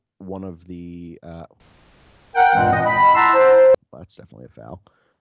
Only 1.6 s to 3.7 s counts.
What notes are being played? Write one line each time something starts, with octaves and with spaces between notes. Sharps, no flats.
A#4 F#5 G5
C#2 G2 A#2 E3 G#3 C4
D#5
B5
E4 F#5 A5 A#5 C6 E6
C5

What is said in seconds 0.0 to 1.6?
one of the. Uh,